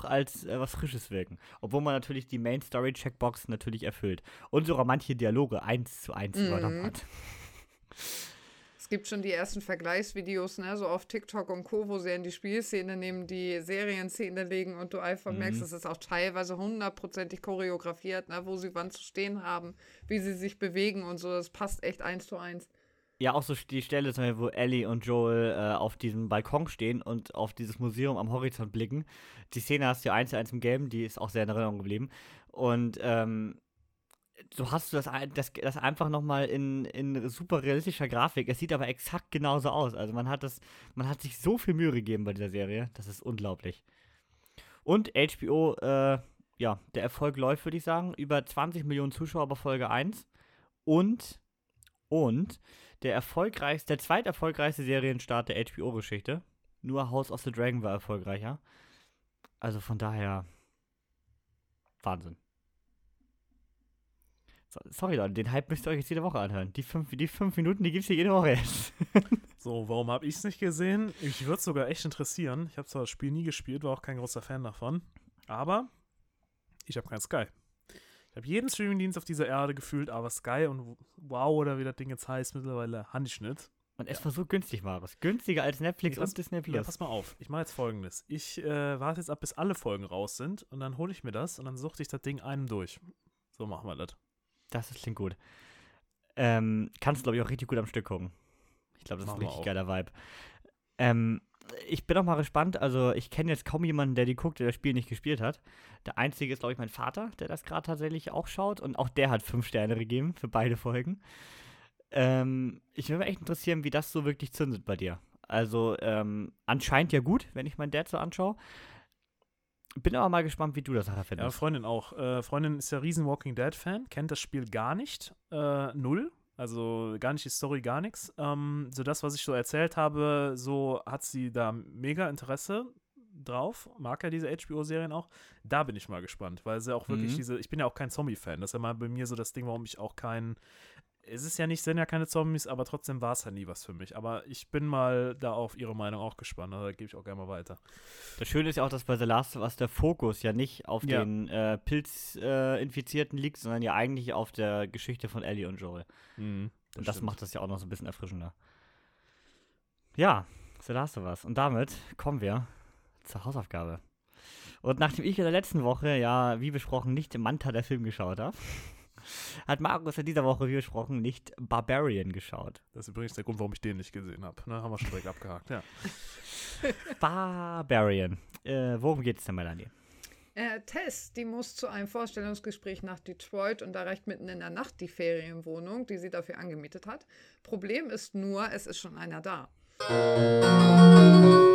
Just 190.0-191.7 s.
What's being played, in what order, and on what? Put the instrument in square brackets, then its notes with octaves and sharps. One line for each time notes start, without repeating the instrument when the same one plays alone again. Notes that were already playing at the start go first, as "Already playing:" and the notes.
Already playing: [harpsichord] G#3 G#4 C5
A#2
A#2
F3 F#4 A#4
F4 G#4
F3
F#4 A#4
F#4
D#4 F4 G#4
F#4
C#3
F#4